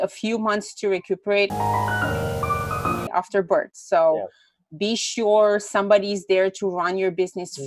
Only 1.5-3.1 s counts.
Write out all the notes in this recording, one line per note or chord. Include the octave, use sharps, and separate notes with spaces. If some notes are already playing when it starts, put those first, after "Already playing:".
Already playing: G#1 G#2 D#3 G#5
A#5
B5
F#6
F1 D#2 D#3 F6
D6
D#6
A#2 F3 D#6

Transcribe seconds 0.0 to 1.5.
a few months to recuperate